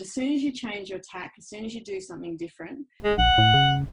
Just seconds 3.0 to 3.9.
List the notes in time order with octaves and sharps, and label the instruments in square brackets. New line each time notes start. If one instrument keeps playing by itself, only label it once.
[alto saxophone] G#3
[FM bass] A#1 [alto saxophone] F#5
[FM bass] A2
C#3